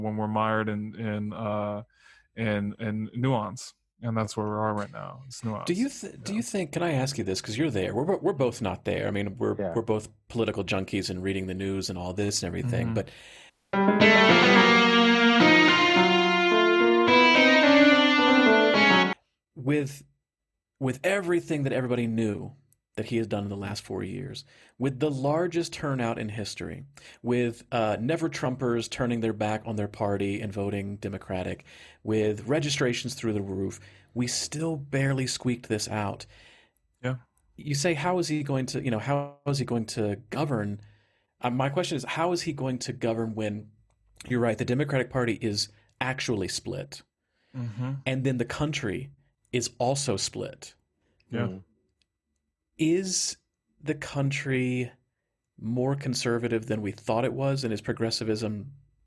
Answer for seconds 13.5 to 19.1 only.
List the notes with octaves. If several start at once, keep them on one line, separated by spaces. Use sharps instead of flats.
G3
G#3
G#3 A3
G3
F3 A#3
G3 B3
F#3 A#3
F3 D#4
F4
F#3
A3
A#3
B3 E4
C4 D#4
C#4 D4
C4
B3
C4
B3
A3
G#3 C#4
F#3